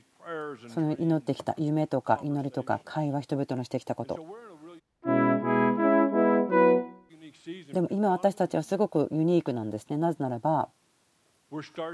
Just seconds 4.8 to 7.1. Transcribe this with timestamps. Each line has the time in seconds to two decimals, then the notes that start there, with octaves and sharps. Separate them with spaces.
5.06 B2 G#3 C#4 E4
5.41 B2 G#3 B3 E4 G#4
5.77 G#3 C#4 E4
6.12 G#3 B3 E4
6.48 F#3 B3 E4 B4